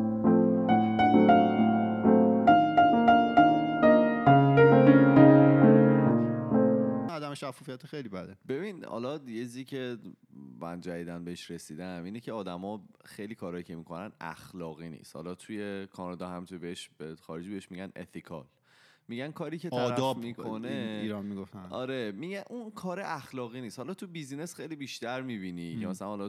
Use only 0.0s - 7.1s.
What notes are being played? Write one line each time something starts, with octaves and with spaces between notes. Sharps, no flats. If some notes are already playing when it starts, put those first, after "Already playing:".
Already playing: A2 C4
F3 A3 C4
A2 F#5
F#5
F#3 A3 C4
F5
A2
F#3 A3 C4
D#3 F5
F5
A#3
F5
D#3 F5
A#3 D#5
C#3 F5
A#4
A3 C4
C#4
C#3 D#4
A3 C4
A#2
A3 C4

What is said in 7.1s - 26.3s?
عدم شفافیت خیلی بده. ببین حالا یه که من جدیدن بهش رسیدم اینه که آدما خیلی کارهایی که می‌کنن اخلاقی نیست. حالا توی کانادا هم توی بهش به خارجی بهش میگن ethical. میگن کاری که طرف آداب می‌کنه. ایران می‌گفتن. آره میگه اون کار اخلاقی نیست. حالا تو بیزینس خیلی بیشتر می‌بینی. یا مثلا حالا